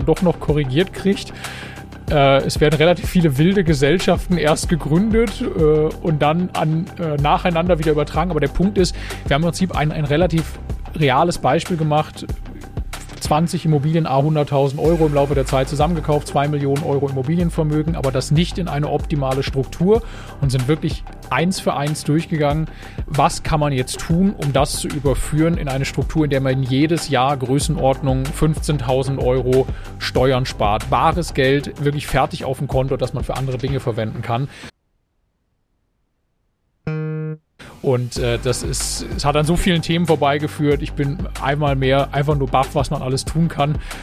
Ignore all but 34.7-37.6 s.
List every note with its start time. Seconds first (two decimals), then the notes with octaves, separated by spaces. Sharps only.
36.87 D#3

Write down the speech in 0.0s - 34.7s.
doch noch korrigiert kriegt. Äh, es werden relativ viele wilde Gesellschaften erst gegründet äh, und dann an, äh, nacheinander wieder übertragen. Aber der Punkt ist, wir haben im Prinzip ein, ein relativ reales Beispiel gemacht, 20 Immobilien, a 100.000 Euro im Laufe der Zeit zusammengekauft, 2 Millionen Euro Immobilienvermögen, aber das nicht in eine optimale Struktur und sind wirklich eins für eins durchgegangen, was kann man jetzt tun, um das zu überführen in eine Struktur, in der man jedes Jahr Größenordnung 15.000 Euro Steuern spart. Bares Geld, wirklich fertig auf dem Konto, das man für andere Dinge verwenden kann.